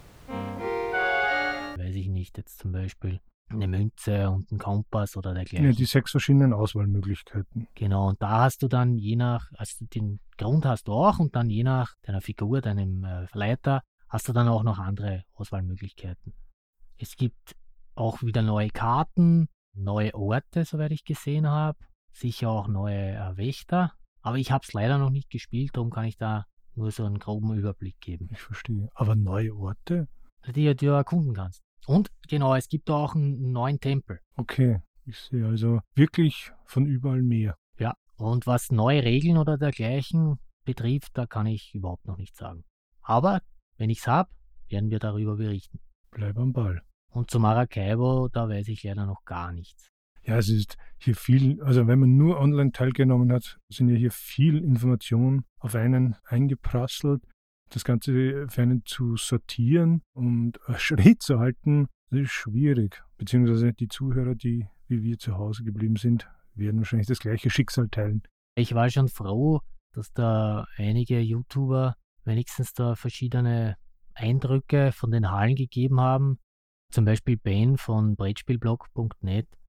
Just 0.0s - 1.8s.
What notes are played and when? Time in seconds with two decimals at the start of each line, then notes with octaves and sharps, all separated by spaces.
0.29 G2 A#3 C4
0.59 F4 G4 A#4
0.93 G#4 C#5 F5 F#5
1.26 D4 F6 A#6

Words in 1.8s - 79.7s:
weiß ich nicht, jetzt zum Beispiel eine Münze und ein Kompass oder dergleichen. Ja, die sechs verschiedenen Auswahlmöglichkeiten. Genau, und da hast du dann je nach, also den Grund hast du auch und dann je nach deiner Figur, deinem äh, Leiter, hast du dann auch noch andere Auswahlmöglichkeiten. Es gibt auch wieder neue Karten, neue Orte, soweit ich gesehen habe, sicher auch neue äh, Wächter, aber ich habe es leider noch nicht gespielt, darum kann ich da nur so einen groben Überblick geben. Ich verstehe. Aber neue Orte? Die, die du erkunden kannst. Und genau, es gibt auch einen neuen Tempel. Okay, ich sehe also wirklich von überall mehr. Ja, und was neue Regeln oder dergleichen betrifft, da kann ich überhaupt noch nichts sagen. Aber wenn ich es habe, werden wir darüber berichten. Bleib am Ball. Und zu Maracaibo, da weiß ich leider noch gar nichts. Ja, es ist hier viel, also wenn man nur online teilgenommen hat, sind ja hier viel Informationen auf einen eingeprasselt. Das Ganze für einen zu sortieren und Schritt zu halten, das ist schwierig. Beziehungsweise die Zuhörer, die wie wir zu Hause geblieben sind, werden wahrscheinlich das gleiche Schicksal teilen. Ich war schon froh, dass da einige YouTuber wenigstens da verschiedene Eindrücke von den Hallen gegeben haben. Zum Beispiel Ben von Brettspielblog.net,